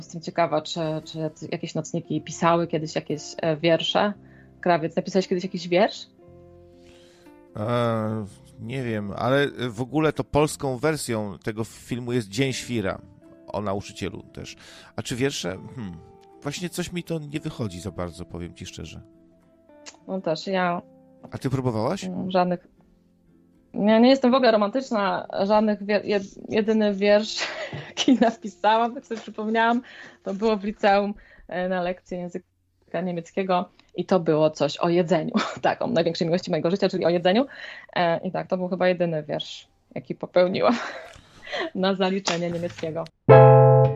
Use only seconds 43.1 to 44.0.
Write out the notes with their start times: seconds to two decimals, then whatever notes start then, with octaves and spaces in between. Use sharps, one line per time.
43.29 C3 A4 C5 E5 G#5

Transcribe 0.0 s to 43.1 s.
Jestem ciekawa, czy, czy jakieś nocniki pisały kiedyś jakieś e, wiersze. Krawiec, napisałeś kiedyś jakiś wiersz? E, nie wiem, ale w ogóle to polską wersją tego filmu jest Dzień Świra o nauczycielu też. A czy wiersze? Hmm, właśnie coś mi to nie wychodzi za bardzo, powiem ci szczerze. No też, ja. A ty próbowałaś? Żadnych. Ja nie jestem w ogóle romantyczna, żadnych. Wier... Jedyny wiersz, jaki napisałam, tak sobie przypomniałam, to było w liceum na lekcji języka niemieckiego i to było coś o jedzeniu. Tak, o największej miłości mojego życia, czyli o jedzeniu. I tak, to był chyba jedyny wiersz, jaki popełniłam na zaliczenie niemieckiego.